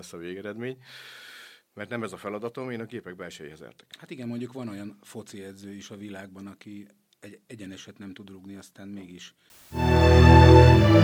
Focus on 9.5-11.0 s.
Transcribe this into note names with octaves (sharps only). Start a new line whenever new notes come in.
E2 B2 A5
G#2 E3 D5